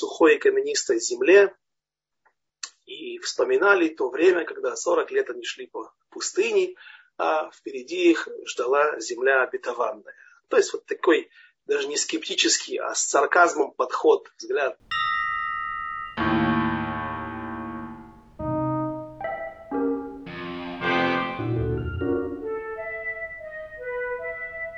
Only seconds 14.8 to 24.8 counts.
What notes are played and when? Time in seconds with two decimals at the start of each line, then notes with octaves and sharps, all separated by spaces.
14.91 D#6 E6 A#6 B6 F7
16.17 D#2 A2
18.40 C3 D#4
19.21 E5 G5
19.71 C#4 G4 A#4
20.27 F2
20.81 F2 C3 A3 B3 G4 C5 D6
21.38 A#2 D4 E4 F#4
21.56 D2 A#2 F#4 A4
21.77 F2 F6
22.01 C#4 D4 F4 F#4 A#4
22.41 A4
22.76 E5
23.40 D#5
23.78 B4
24.19 E5